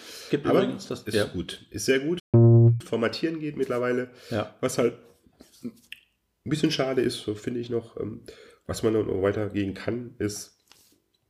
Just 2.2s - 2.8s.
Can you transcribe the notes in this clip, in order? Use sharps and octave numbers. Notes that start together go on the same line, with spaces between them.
A#2